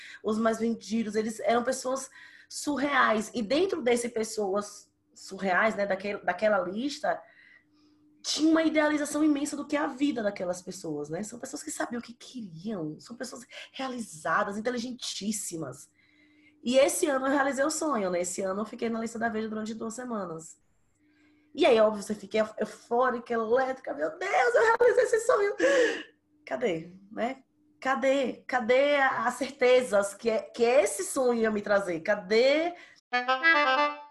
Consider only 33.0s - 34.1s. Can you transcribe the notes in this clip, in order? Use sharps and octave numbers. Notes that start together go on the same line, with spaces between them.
B3
C4
E4
D4
C4
D4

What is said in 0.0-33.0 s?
os mais vendidos, eles eram pessoas surreais. E dentro desse pessoas surreais, né, daquele, daquela lista, tinha uma idealização imensa do que é a vida daquelas pessoas, né? São pessoas que sabiam o que queriam, são pessoas realizadas, inteligentíssimas. E esse ano eu realizei o sonho, né? Esse ano eu fiquei na lista da Veja durante duas semanas. E aí, óbvio, você fica eufórica, elétrica, meu Deus, eu realizei esse sonho. Cadê, né? Cadê? Cadê as certezas que, é, que esse sonho ia me trazer? Cadê